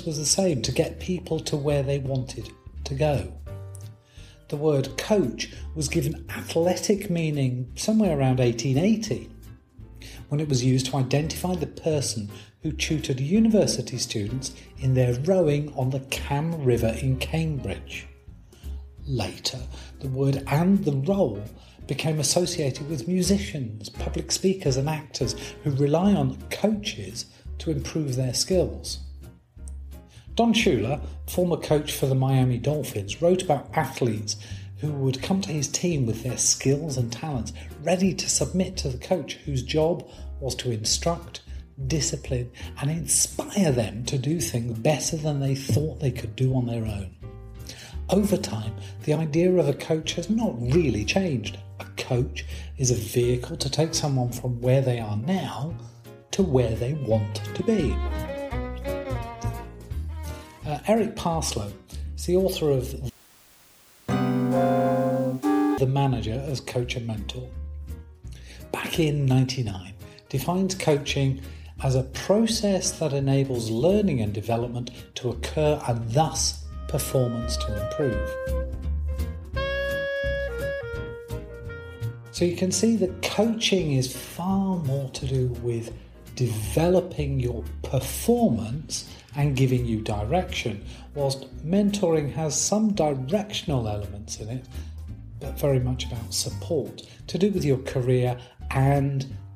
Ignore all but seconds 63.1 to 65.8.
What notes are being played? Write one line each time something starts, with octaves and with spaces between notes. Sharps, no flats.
C3 G3 B3 F#5
G#3 C5 F5
D4 G4 G#4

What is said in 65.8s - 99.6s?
The Manager as Coach and Mentor. Back in 99, defines coaching as a process that enables learning and development to occur and thus performance to improve. So you can see that coaching is far more to do with developing your performance and giving you direction, whilst mentoring has some directional elements in it, but very much about support to do with your career and